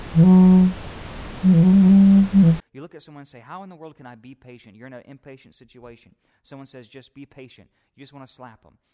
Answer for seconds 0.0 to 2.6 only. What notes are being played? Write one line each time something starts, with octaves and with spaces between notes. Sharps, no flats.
E3
F#3
F#3
E3
F#3
G3
F#3
G3
G3
E3